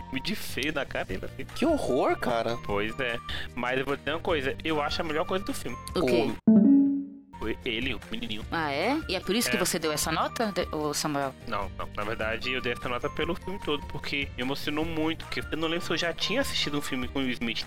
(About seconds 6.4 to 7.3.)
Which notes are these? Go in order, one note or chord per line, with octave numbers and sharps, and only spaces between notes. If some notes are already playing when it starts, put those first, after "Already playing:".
A3
G3
C#4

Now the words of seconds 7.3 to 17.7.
O- ele, o menininho. Ah, é? E é por isso que É. você deu essa nota, de- ô Samuel? Não, não. Na verdade, eu dei essa nota pelo filme todo, porque me emocionou muito. Porque eu não lembro se eu já tinha assistido um filme com o Will Smith